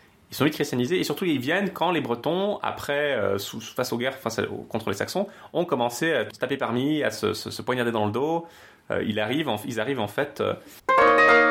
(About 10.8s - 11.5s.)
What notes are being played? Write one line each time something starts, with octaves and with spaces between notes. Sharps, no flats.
C5
A#3 D#4 C#5
D#5
D#5
A#3 D#4 F5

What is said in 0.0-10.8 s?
Ils sont vite christianisés et surtout ils viennent quand les Bretons, après, euh, sous- face aux guerres face à- contre les Saxons, ont commencé à se taper parmi, à se, se, se poignarder dans le dos. Euh, ils, arrivent en, ils arrivent en fait euh,